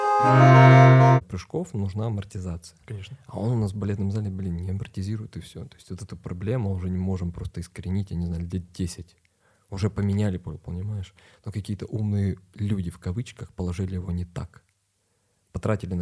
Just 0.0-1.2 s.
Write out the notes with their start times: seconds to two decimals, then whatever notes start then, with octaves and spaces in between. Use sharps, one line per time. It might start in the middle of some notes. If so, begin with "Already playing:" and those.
Already playing: G#4 C5
0.24 C3 D#4
0.39 F4
0.54 F4 A#4
0.69 F4 A#4
0.99 F4 A#4